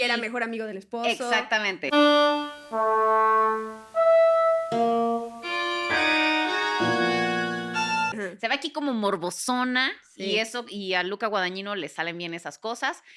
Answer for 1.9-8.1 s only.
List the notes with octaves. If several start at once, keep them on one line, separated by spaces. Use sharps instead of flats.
D4
A3
E5
A#3
F4 D5 D7
D#4 F#5 G6 G#6 B6
F#4 G#4 A#5
A#2 F3 B3 F#6 G#6
A5 F6